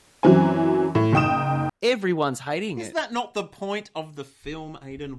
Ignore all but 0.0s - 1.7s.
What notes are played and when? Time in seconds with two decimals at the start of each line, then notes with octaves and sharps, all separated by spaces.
0.23 F#2 E3 F#3 C4 G#5
0.95 A2
1.13 F#1 D#4 G5 D#6 E7